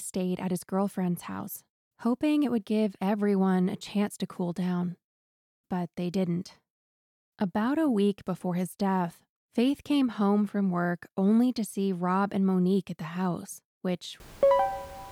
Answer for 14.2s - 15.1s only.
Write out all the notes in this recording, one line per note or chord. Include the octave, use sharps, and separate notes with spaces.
C#5
B5
G5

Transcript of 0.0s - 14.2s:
stayed at his girlfriend's house, hoping it would give everyone a chance to cool down. But they didn't. About a week before his death, Faith came home from work only to see Rob and Monique at the house, which